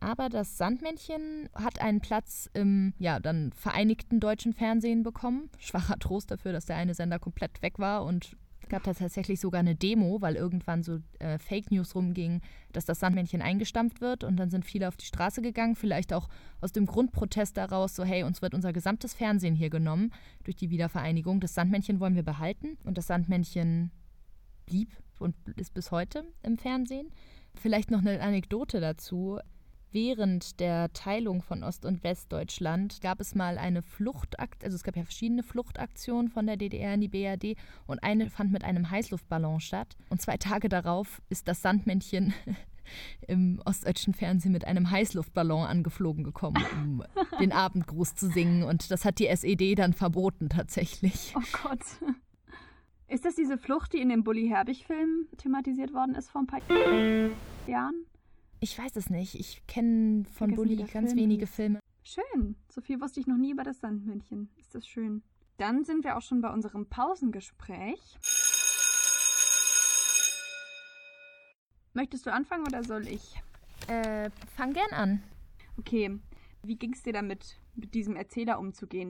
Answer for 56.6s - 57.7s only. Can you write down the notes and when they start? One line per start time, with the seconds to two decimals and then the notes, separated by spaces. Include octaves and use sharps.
56.70 F4
56.75 A4
56.81 C5
56.86 F4
56.91 A3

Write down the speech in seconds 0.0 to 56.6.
Aber das Sandmännchen hat einen Platz im ja, dann vereinigten deutschen Fernsehen bekommen. Schwacher Trost dafür, dass der eine Sender komplett weg war und Es gab da tatsächlich sogar eine Demo, weil irgendwann so äh, Fake News rumging, dass das Sandmännchen eingestampft wird. Und dann sind viele auf die Straße gegangen, vielleicht auch aus dem Grundprotest daraus, so hey, uns wird unser gesamtes Fernsehen hier genommen durch die Wiedervereinigung. Das Sandmännchen wollen wir behalten. Und das Sandmännchen blieb und ist bis heute im Fernsehen. Vielleicht noch eine Anekdote dazu. Während der Teilung von Ost- und Westdeutschland gab es mal eine Fluchtaktion, also es gab ja verschiedene Fluchtaktionen von der DDR in die BRD und eine fand mit einem Heißluftballon statt. Und zwei Tage darauf ist das Sandmännchen im ostdeutschen Fernsehen mit einem Heißluftballon angeflogen gekommen, um den Abendgruß zu singen. Und das hat die SED dann verboten tatsächlich. Oh Gott. Ist das diese Flucht, die in dem Bully Herbig-Film thematisiert worden ist vor ein paar